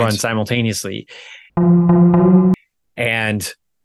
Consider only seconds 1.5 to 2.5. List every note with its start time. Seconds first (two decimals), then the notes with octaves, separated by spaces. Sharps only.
1.57 F3
1.89 F3
2.14 F3
2.20 F#3